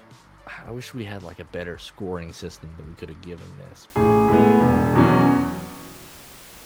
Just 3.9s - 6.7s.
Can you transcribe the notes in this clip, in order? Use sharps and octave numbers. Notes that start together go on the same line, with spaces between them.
A1 G#4
A2 G#3 B3
E1
E2 B2 F#3 C#4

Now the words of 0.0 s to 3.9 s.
I wish we had like a better scoring system that we could have given this.